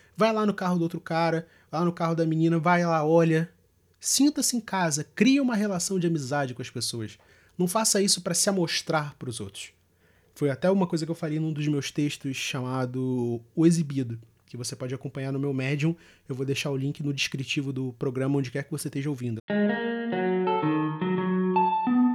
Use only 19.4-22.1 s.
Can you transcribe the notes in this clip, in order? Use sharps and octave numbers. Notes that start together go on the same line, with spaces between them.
G#3
A#3
F#3
A4
D#3
F#3
F#3
A5
B3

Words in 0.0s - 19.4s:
Vai lá no carro do outro cara, vai lá no carro da menina, vai lá, olha. Sinta-se em casa, cria uma relação de amizade com as pessoas. Não faça isso para se amostrar para os outros. Foi até uma coisa que eu falei num dos meus textos chamado O Exibido, que você pode acompanhar no meu Medium. Eu vou deixar o link no descritivo do programa onde quer que você esteja ouvindo.